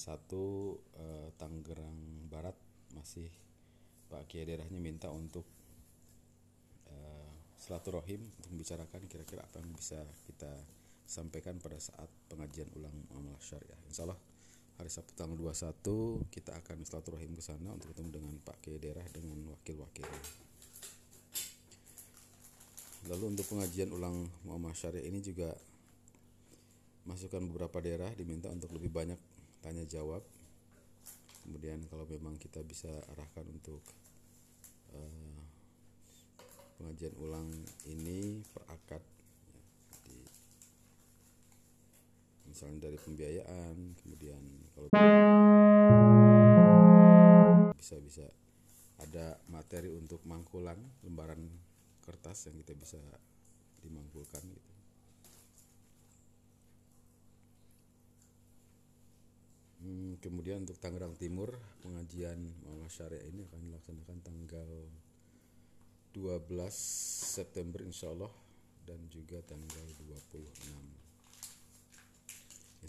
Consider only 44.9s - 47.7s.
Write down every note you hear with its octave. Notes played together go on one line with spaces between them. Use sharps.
G#3
A#2
F3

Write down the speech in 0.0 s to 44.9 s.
satu eh, Tangerang Barat masih Pak Kiai daerahnya minta untuk eh, silaturahim untuk membicarakan kira-kira apa yang bisa kita sampaikan pada saat pengajian ulang muamalah syariah. Insya Allah hari Sabtu tanggal 21 kita akan silaturahim ke sana untuk ketemu dengan Pak Kiai daerah dengan wakil-wakilnya. Lalu untuk pengajian ulang muamalah syariah ini juga masukkan beberapa daerah diminta untuk lebih banyak tanya jawab kemudian kalau memang kita bisa arahkan untuk uh, pengajian ulang ini per akad ya, di, misalnya dari pembiayaan kemudian kalau